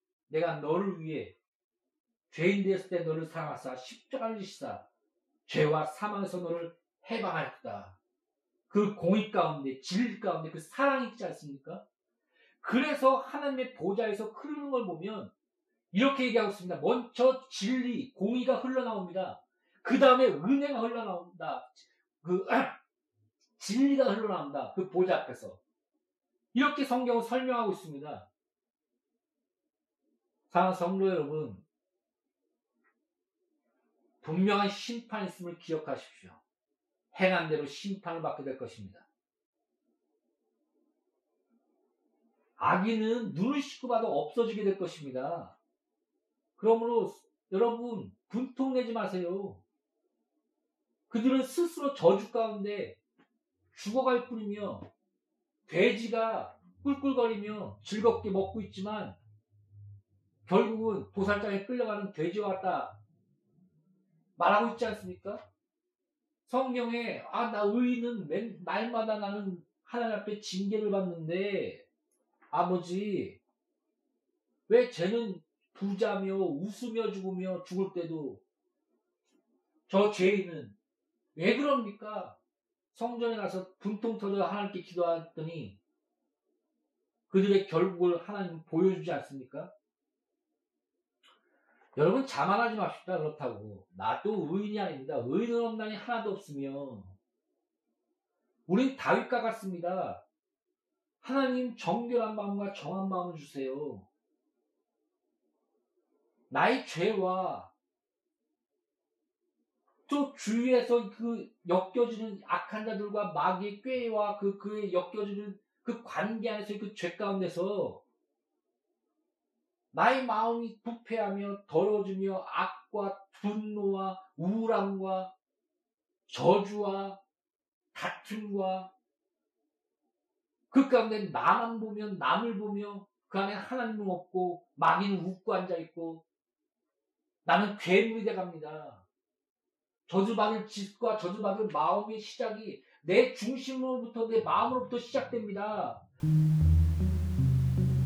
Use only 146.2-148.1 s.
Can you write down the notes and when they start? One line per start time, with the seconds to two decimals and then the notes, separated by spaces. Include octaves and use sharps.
146.23 D#3
146.61 E2
147.00 F#3
147.38 C3
147.78 F#3